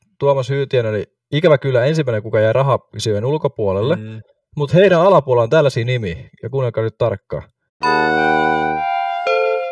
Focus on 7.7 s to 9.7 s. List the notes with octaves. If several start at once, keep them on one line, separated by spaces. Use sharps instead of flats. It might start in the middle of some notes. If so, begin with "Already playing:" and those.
D#2 G#4 F#5 A5 B5
G5
F5
A4 C5